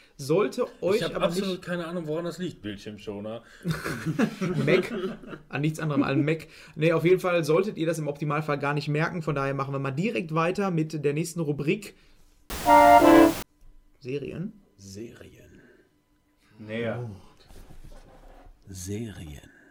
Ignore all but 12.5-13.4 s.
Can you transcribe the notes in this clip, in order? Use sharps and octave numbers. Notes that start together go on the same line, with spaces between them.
D4 F5 A#5
F2 D3 F3 D4 E4